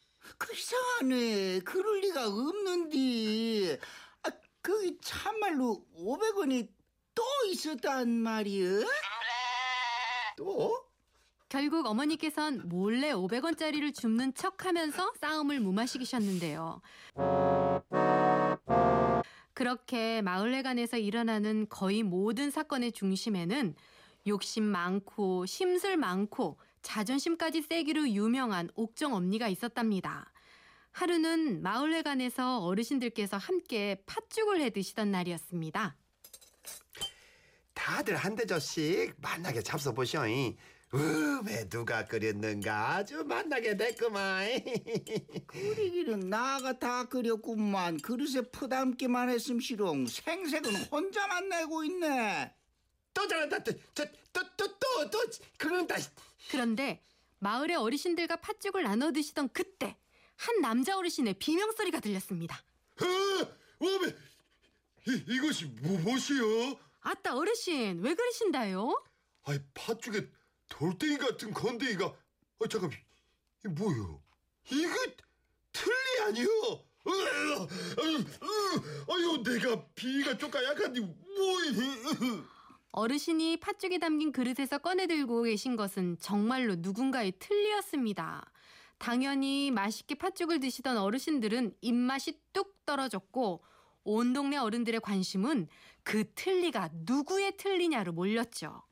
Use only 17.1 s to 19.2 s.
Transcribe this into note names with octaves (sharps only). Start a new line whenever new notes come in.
F2 C#3 F#3
D3 F#3 B3 D#4 F#4
D2 C3 F3 A#3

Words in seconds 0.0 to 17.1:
그 이상하네 그럴 리가 없는데 아, 거기 참말로 500원이 또 있었단 말이야? 또? 결국 어머니께선 몰래 500원짜리를 줍는 척하면서 싸움을 무마시키셨는데요.